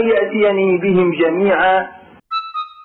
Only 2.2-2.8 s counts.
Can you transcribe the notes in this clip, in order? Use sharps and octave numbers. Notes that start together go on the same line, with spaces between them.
E6
D#6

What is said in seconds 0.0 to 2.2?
أن يأتيني بهم جميعا.